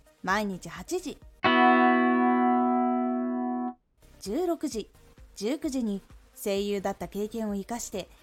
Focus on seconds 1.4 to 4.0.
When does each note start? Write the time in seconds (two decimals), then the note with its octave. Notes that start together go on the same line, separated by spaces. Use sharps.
1.44 B3 E4 F#4